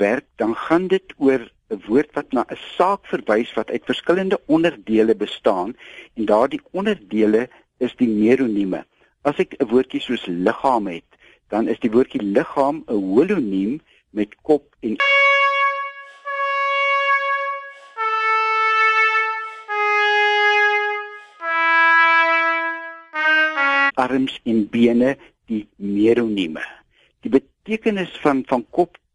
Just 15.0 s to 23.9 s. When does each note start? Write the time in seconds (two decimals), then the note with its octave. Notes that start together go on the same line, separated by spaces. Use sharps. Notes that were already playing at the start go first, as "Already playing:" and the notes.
Already playing: C#5
16.28 C#5
17.99 A4
19.70 G#4
21.42 E4
23.14 D#4
23.57 C#4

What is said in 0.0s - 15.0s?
werk, dan gaan dit oor 'n woord wat na 'n saak verwys wat uit verskillende onderdele bestaan en daardie onderdele is die meronieme. As ek 'n woordjie soos liggaam het, dan is die woordjie liggaam 'n holoniem met kop en